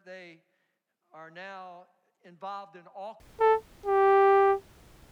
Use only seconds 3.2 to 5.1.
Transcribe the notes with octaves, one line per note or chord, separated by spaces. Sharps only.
A4
G4